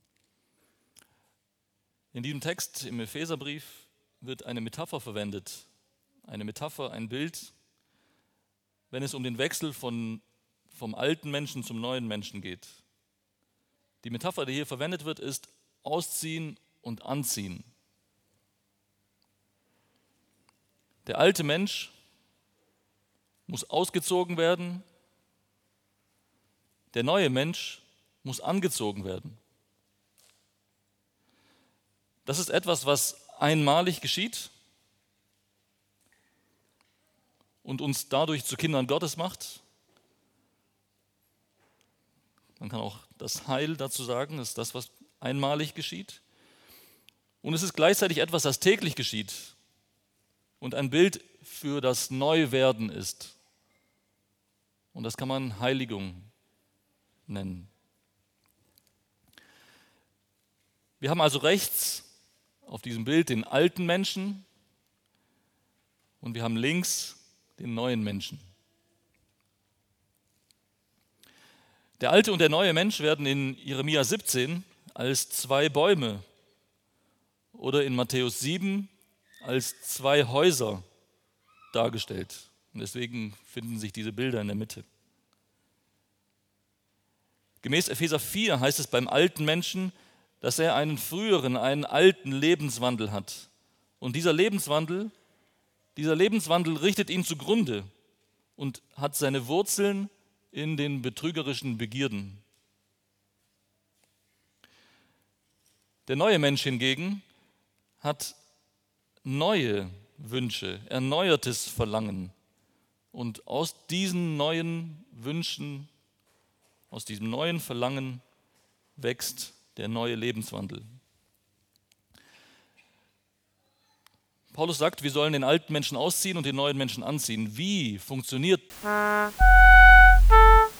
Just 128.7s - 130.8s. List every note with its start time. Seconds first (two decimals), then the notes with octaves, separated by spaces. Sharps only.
128.85 G#3
129.41 F1 F#5
130.31 A4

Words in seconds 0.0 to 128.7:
In diesem Text im Epheserbrief wird eine Metapher verwendet, eine Metapher, ein Bild, wenn es um den Wechsel von, vom alten Menschen zum neuen Menschen geht. Die Metapher, die hier verwendet wird, ist Ausziehen und Anziehen. Der alte Mensch muss ausgezogen werden, der neue Mensch muss angezogen werden. Das ist etwas, was einmalig geschieht und uns dadurch zu Kindern Gottes macht. Man kann auch das Heil dazu sagen, das ist das, was einmalig geschieht. Und es ist gleichzeitig etwas, das täglich geschieht und ein Bild für das Neuwerden ist. Und das kann man Heiligung nennen. Wir haben also rechts auf diesem Bild den alten Menschen und wir haben links den neuen Menschen. Der alte und der neue Mensch werden in Jeremia 17 als zwei Bäume oder in Matthäus 7 als zwei Häuser dargestellt. Und deswegen finden sich diese Bilder in der Mitte. Gemäß Epheser 4 heißt es beim alten Menschen, dass er einen früheren, einen alten Lebenswandel hat. Und dieser Lebenswandel dieser Lebenswandel richtet ihn zugrunde und hat seine Wurzeln in den betrügerischen Begierden. Der neue Mensch hingegen hat neue Wünsche, erneuertes Verlangen. Und aus diesen neuen Wünschen, aus diesem neuen Verlangen wächst der neue Lebenswandel. Paulus sagt, wir sollen den alten Menschen ausziehen und den neuen Menschen anziehen. Wie funktioniert